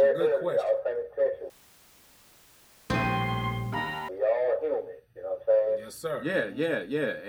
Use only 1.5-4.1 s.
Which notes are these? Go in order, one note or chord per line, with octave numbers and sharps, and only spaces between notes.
A#1 A2 G3 C4 C6 D#7
D#2 A#5 B5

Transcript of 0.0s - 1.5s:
said Good question. Y'all paying attention.